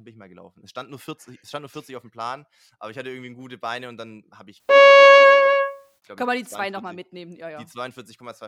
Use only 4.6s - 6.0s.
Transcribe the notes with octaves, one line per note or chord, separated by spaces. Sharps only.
C#5